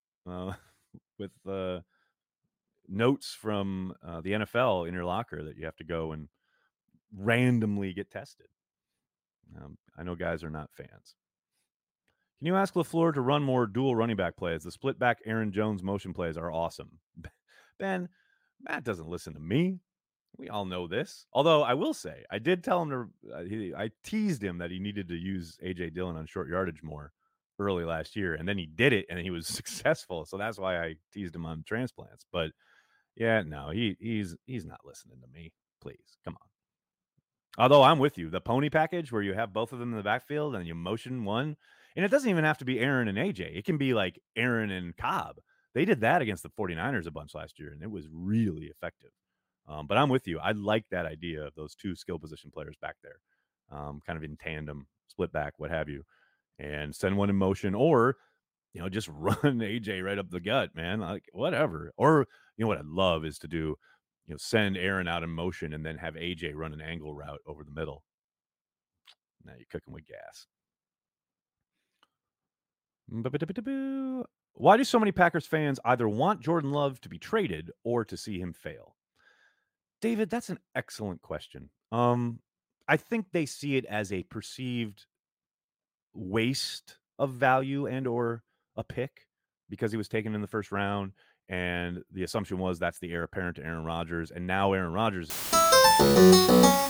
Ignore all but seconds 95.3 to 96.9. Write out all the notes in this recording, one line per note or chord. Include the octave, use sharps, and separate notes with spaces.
E4
C5
A5
C#2
F#2
F#4
B1
C#4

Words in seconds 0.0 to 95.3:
uh, with uh, notes from uh, the NFL in your locker that you have to go and randomly get tested. Um, I know guys are not fans. Can you ask LaFleur to run more dual running back plays? The split back Aaron Jones motion plays are awesome. Ben, Matt doesn't listen to me. We all know this. Although I will say, I did tell him to, uh, he, I teased him that he needed to use AJ Dillon on short yardage more early last year. And then he did it and he was successful. So that's why I teased him on transplants. But yeah, no, he he's he's not listening to me. Please, come on. Although I'm with you, the pony package where you have both of them in the backfield and you motion one and it doesn't even have to be Aaron and AJ. It can be like Aaron and Cobb. They did that against the 49ers a bunch last year, and it was really effective. Um, but I'm with you. I like that idea of those two skill position players back there, um, kind of in tandem, split back, what have you, and send one in motion or, you know, just run AJ right up the gut, man. Like whatever. Or, you know, what I love is to do you know, send Aaron out in motion and then have AJ run an angle route over the middle. Now you're cooking with gas. Why do so many Packers fans either want Jordan Love to be traded or to see him fail? David, that's an excellent question. Um, I think they see it as a perceived waste of value and or a pick because he was taken in the first round and the assumption was that's the heir apparent to Aaron Rodgers and now Aaron Rodgers